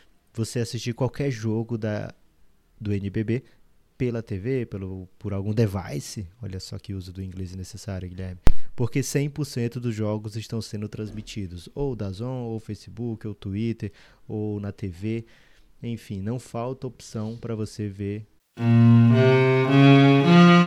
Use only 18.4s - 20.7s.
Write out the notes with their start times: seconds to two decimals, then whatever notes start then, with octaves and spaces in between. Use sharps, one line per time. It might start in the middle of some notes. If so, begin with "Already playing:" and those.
18.57 A#2
19.13 C3
19.69 C#3
20.25 F3